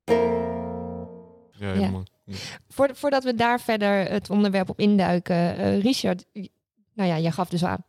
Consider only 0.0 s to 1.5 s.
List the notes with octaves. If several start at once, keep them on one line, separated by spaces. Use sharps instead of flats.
F2 A#3 A#4 E5